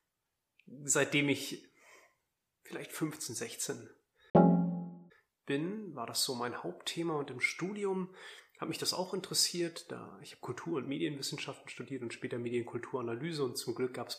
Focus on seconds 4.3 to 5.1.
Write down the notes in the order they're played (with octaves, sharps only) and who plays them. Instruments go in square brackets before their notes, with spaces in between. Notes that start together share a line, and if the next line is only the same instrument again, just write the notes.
[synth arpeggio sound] F3 G3 A3 C4 C#4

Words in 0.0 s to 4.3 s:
seitdem ich vielleicht 15, 16